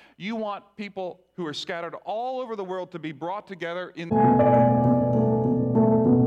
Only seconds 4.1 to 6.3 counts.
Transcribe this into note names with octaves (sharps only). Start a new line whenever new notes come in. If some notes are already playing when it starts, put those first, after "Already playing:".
Already playing: B2 A3 G#5
B2
D5
A3
B2
A3
B2
A3
B2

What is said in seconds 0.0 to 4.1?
You want people who are scattered all over the world to be brought together in